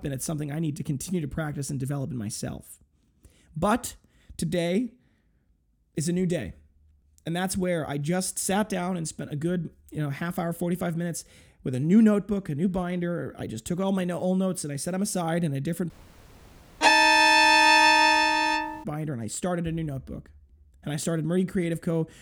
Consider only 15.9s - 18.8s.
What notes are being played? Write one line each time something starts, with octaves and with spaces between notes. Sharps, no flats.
D#4 A5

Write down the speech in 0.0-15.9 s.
And it's something I need to continue to practice and develop in myself. But today is a new day. And that's where I just sat down and spent a good, you know, half hour, 45 minutes with a new notebook, a new binder. I just took all my old notes and I set them aside in a different